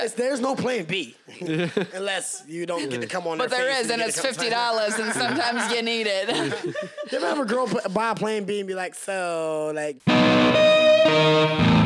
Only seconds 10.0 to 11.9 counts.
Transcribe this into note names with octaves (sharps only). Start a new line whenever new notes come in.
B3 D#4
D#5
D#4 A#4
E2 A2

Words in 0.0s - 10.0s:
It's, there's no plan B unless you don't get to come on. But their there face is, and you it's to come- fifty dollars, and sometimes you need it. You ever have a girl put, buy a plan B and be like, "So, like,